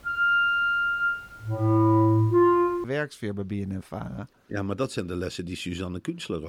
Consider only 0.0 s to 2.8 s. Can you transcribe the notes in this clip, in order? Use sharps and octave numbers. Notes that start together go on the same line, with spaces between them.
F6
A2
F4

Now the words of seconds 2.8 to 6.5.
werksfeer bij BNN-Vara. Ja, maar dat zijn de lessen die Suzanne Kunstler